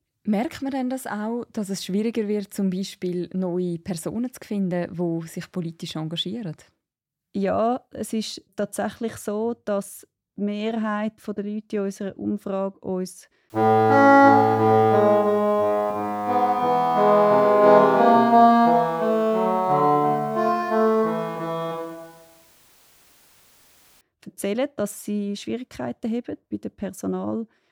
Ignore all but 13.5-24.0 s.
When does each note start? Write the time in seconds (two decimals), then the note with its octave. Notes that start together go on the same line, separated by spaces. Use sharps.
13.55 A2
13.90 C#4
14.23 A2
14.58 A2
14.92 G#3
15.25 G#3
15.59 G#2
15.94 G#2
16.28 B3
16.61 E3
16.95 G#3
17.30 C3
17.63 E3
17.98 A#3
18.32 A#3
18.66 E3
19.00 A3
19.33 F#3
19.68 D3
20.02 A3
20.36 F4
20.70 A3
21.04 E3
21.39 E3